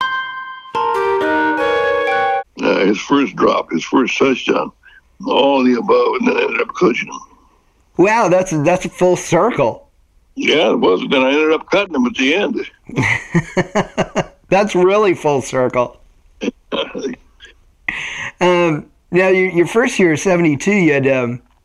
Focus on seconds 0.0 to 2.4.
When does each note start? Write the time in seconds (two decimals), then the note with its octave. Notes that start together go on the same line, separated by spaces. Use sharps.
0.01 C6 G6
0.75 A#4 A5 C6
0.94 G4
1.21 D#4 A#4 D5 D#5 F#6
1.57 A#4 B4 C#5 G#5
2.07 G5 F#6